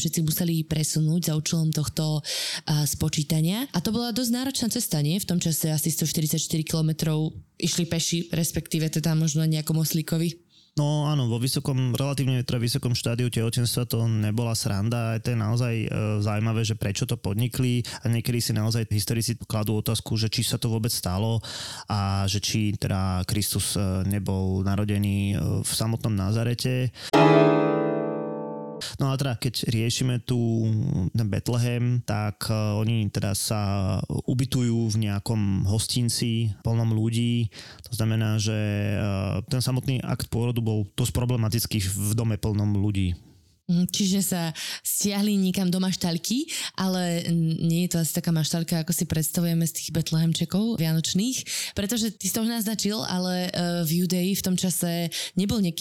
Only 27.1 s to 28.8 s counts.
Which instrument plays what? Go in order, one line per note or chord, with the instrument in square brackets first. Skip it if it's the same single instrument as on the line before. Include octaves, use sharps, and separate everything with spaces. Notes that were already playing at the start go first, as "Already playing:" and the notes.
[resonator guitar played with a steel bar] D#3 E3 A3 D4 G#4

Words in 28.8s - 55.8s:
No a teda keď riešime tu Betlehem, tak e, oni teda sa ubytujú v nejakom hostinci plnom ľudí. To znamená, že ten samotný akt pôrodu bol dosť problematický v dome plnom ľudí. Mhm, Čiže sa stiahli niekam do maštalky, ale nie je to asi taká maštalka, ako si predstavujeme z tých betlehemčekov vianočných, pretože ty si to už naznačil, ale uh, v Judei v tom čase nebol nejaký